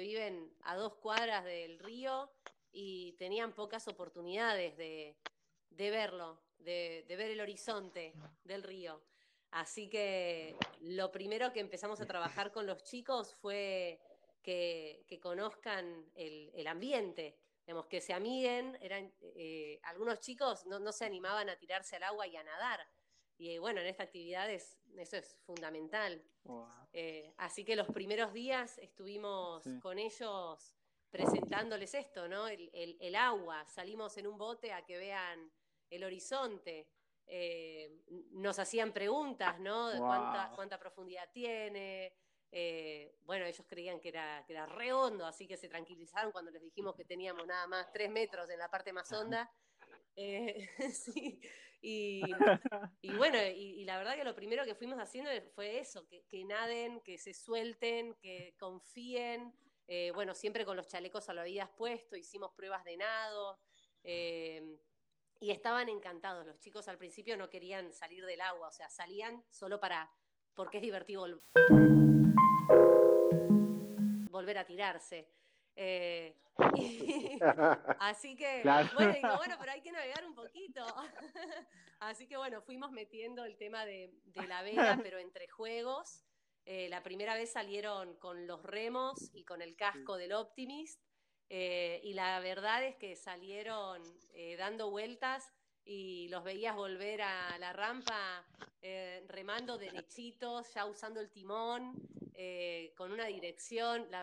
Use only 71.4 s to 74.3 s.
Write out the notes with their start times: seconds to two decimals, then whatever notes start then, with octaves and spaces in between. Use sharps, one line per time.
71.56 B4 G6
71.70 C2 D3 G#3 A3 D#4
72.38 C6
72.69 F4 G#4 B4 C5 D#5
73.50 G#3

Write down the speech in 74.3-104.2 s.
volver a tirarse. Eh, así que, bueno, bueno, pero hay que navegar un poquito. así que bueno, fuimos metiendo el tema de, la vela, pero entre juegos. Eh, la primera vez salieron con los remos y con el casco del Optimist. Eh, y la verdad es que salieron dando vueltas y los veías volver a la rampa remando derechitos, ya usando el timón. Eh, con una dirección. La